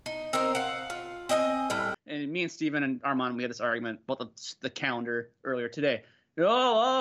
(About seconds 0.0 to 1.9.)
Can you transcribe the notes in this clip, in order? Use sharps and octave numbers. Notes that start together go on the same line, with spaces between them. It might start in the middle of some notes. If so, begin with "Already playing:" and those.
D#4
C4 D#4 A#4 C5
F5 F#5
F4
C4 D#5 E5 G#5
A2 G3 G5